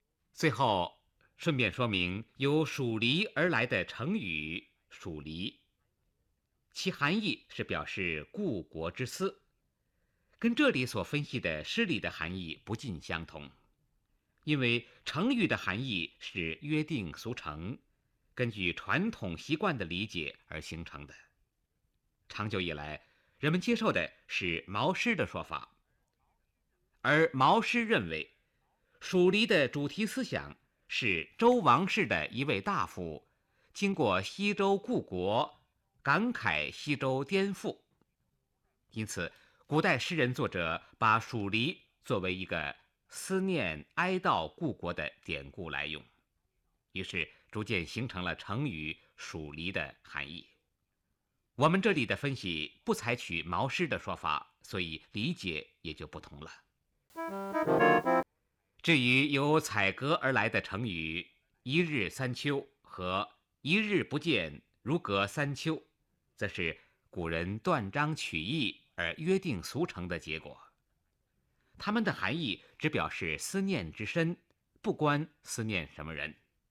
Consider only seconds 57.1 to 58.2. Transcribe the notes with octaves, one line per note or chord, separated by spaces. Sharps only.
E4
G3
D#4 E4
C3 D#3 F3
D3 D#3 F#3 A#3 F4 C#5
F3 C4 E4